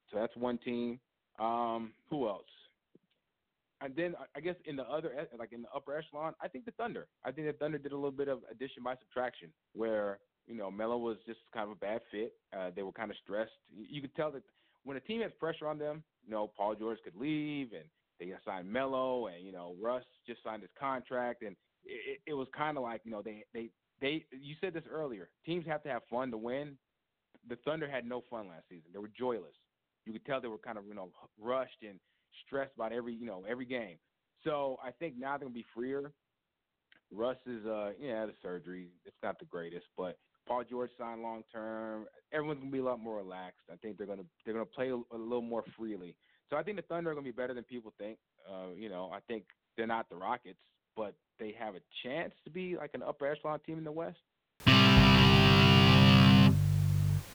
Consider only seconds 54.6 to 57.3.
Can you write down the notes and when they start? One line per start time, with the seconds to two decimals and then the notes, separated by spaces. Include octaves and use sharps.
54.68 A2 C3 G3
54.96 G1 B2 D3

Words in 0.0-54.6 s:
So that's one team. Um, who else? And then I- guess in the other like in the upper echelon, I think the Thunder. I think the Thunder did a little bit of addition by subtraction, where you know Melo was just kind of a bad fit. Uh, they were kind of stressed. You you could tell that when a team has pressure on them, you know Paul George could leave, and they signed Melo, and you know Russ just signed his contract, and it, it was kind of like you know they they they. You said this earlier. Teams have to have fun to win. The Thunder had no fun last season. They were joyless. You could tell they were kind of you know rushed and stressed about every you know every game. So I think now they're gonna be freer. Russ is uh yeah the surgery it's not the greatest, but Paul George signed long term. Everyone's gonna be a lot more relaxed. I think they're gonna they're gonna play a, a little more freely. So I think the Thunder are gonna be better than people think. Uh, you know I think they're not the Rockets, but they have a chance to be like an upper echelon team in the West.